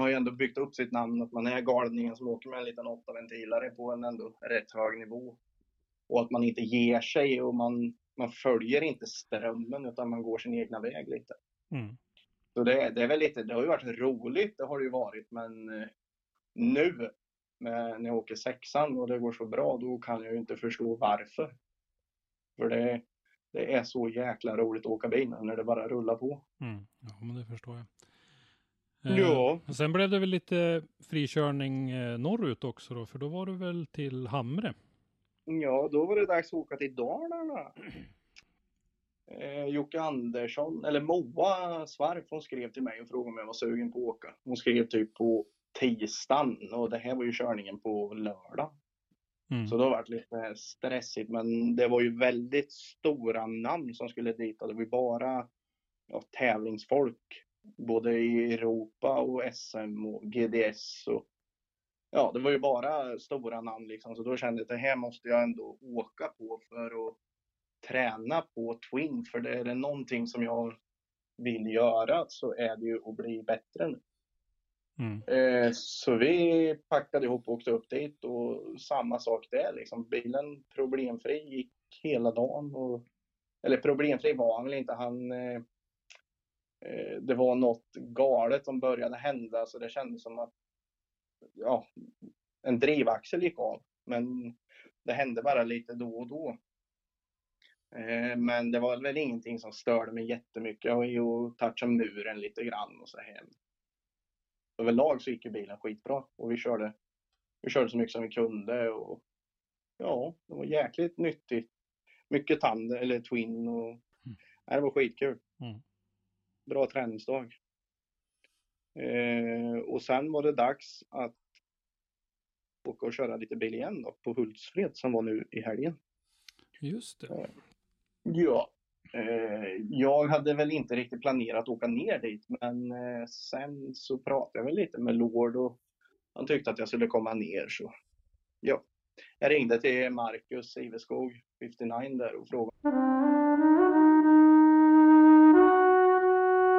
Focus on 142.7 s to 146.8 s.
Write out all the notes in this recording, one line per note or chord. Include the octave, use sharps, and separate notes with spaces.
D4
C4
D4
D#4
F#4
D#4
D#4
F#4
F#4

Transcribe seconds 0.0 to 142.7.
har ju ändå byggt upp sitt namn att man är galningen som åker med en liten åttaventilare på en ändå rätt hög nivå. Och att man inte ger sig och man, man följer inte strömmen utan man går sin egna väg lite. Mm. Så det, det är väl lite, det har ju varit roligt, det har det ju varit, men eh, nu med, när jag åker sexan och det går så bra, då kan jag ju inte förstå varför. För det, det är så jäkla roligt att åka bil när det bara rullar på. Mm. Ja, men det förstår jag. Eh, Ja. Sen blev det väl lite frikörning eh, norrut också då, för då var du väl till Hamre? Ja, då var det dags att åka till Dalarna. Eh, Jocke Andersson, eller Moa Svarf, hon skrev till mig och frågade om jag var sugen på att åka. Hon skrev typ på tisdagen och det här var ju körningen på lördag. Mm. Så det har varit lite stressigt, men det var ju väldigt stora namn som skulle dit och det var ju bara ja, tävlingsfolk. Både i Europa och SM och GDS och ja, det var ju bara stora namn liksom. Så då kände jag att det här måste jag ändå åka på för att träna på Twin. För det är det någonting som jag vill göra så är det ju att bli bättre nu. Mm. Eh, så vi packade ihop och åkte upp dit och samma sak där liksom. Bilen problemfri gick hela dagen. Och, eller problemfri var han väl inte. Han, eh, eh, det var något galet som började hända så det kändes som att ja, en drivaxel gick av. Men det hände bara lite då och då. Eh, Men det var väl ingenting som störde mig jättemycket. Jag var ju och touchade muren lite grann och så här. Överlag så gick ju bilen skitbra och vi körde, vi körde så mycket som vi kunde och ja, det var jäkligt nyttigt. Mycket tand eller twin och nej, det var skitkul. Mm. Bra träningsdag. Eh, och sen var det dags att åka och köra lite bil igen då på Hultsfred som var nu i helgen. Just det. Ja. Eh, jag hade väl inte riktigt planerat att åka ner dit, men eh, sen så pratade jag väl lite med Lord och han tyckte att jag skulle komma ner. Så ja, jag ringde till Marcus Iveskog, 59 där och frågade